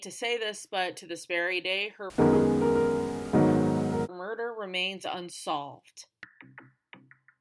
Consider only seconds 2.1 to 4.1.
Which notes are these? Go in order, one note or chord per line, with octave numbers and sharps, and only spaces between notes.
F#2 D#3 G#3 B3 A#4
G#4
A#4
A#4
G#2 D#3 F#3 B3
A#4